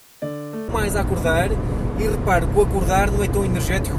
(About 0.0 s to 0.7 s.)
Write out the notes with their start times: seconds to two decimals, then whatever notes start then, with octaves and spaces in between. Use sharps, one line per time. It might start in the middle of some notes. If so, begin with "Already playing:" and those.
0.22 D3 D5
0.53 A3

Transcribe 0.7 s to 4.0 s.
mais a acordar e reparo que o acordar não é tão energético